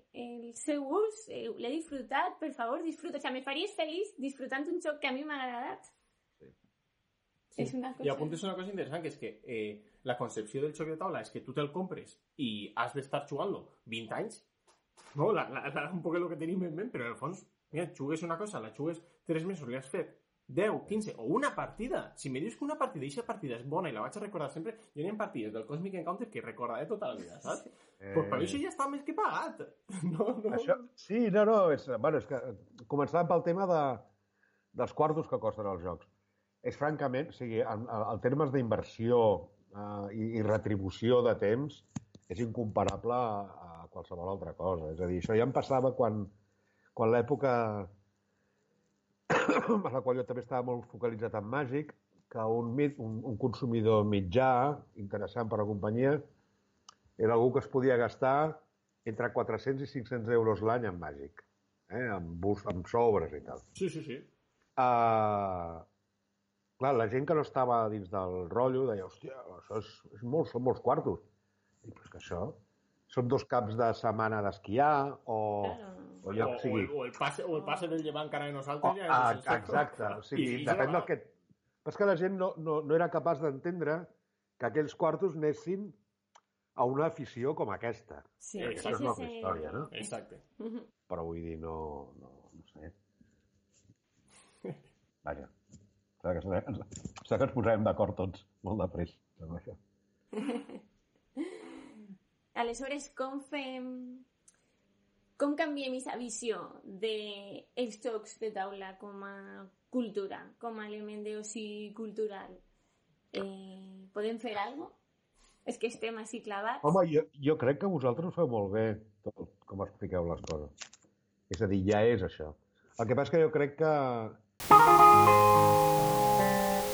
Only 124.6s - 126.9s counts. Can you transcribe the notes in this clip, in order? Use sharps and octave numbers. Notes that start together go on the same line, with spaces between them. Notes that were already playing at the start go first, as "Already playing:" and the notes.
D#3 G#4
A#4
F4 G#4
F4 G#4
G#2
G#4 C5
D#3
C2
G3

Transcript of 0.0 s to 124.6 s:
el seu ús, eh, l'he disfrutat, per favor, disfruta. O sea, me faries feliç disfrutant un joc que a mi m'ha agradat. Sí. És una cosa... I apuntes una cosa interessant, que és que eh, la concepció del joc de taula és que tu te'l compres i has d'estar jugant-lo 20 anys. No? La, la, la, un poc el que tenim en ment, però en el fons, mira, jugues una cosa, la jugues 3 mesos, li has fet 10, 15 o una partida. Si me dius que una partida, aquesta partida és bona i la vaig a recordar sempre, jo n'hi ha partides del Cosmic Encounter que recordaré tota la vida, saps? Eh... Pues per això ja està més que pagat. No, no. Això, sí, no, no, és, bueno, és que començàvem pel tema de, dels quartos que costen els jocs. És francament, o sigui, en, en, en termes d'inversió eh, i, i retribució de temps, és incomparable a, a qualsevol altra cosa. És a dir, això ja em passava quan, quan l'època en la qual jo també estava molt focalitzat en màgic, que un, mit- un, un consumidor mitjà, interessant per a la companyia, era algú que es podia gastar entre 400 i 500 euros l'any en màgic, eh? amb, bus, amb sobres i tal. Sí, sí, sí. Uh, clar, la gent que no estava dins del rotllo deia, hòstia, això és, és molt, són molts quartos. I però és que això són dos caps de setmana d'esquiar o, Claro. o ja o, o sigui... o, el passe, o el passe del llevant cara de o, nosaltres ja ah, és això. exacte, o sigui, I- depèn del que... Però és que la gent no, no, no era capaç d'entendre que aquells quartos anessin a una afició com aquesta. Sí, Eh, Aquesta és una altra història, no? Exacte. Però vull dir, no... No, no sé. Vaja. Sembla que, sembla que ens posarem d'acord tots molt de pressa amb això. Aleshores, com fem... Com canviem aquesta visió dels jocs de taula com a cultura, com a element d'oci cultural? Eh, podem fer alguna cosa? És que estem així clavats? Home, jo, jo crec que vosaltres ho feu molt bé, tot, com expliqueu les coses. És a dir, ja és això. El que passa és que jo crec que...